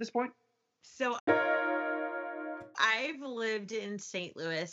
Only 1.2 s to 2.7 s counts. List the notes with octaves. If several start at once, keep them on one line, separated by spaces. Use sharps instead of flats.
D#4 F4 A#4 C#5 D#5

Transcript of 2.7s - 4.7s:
I've lived in St. Louis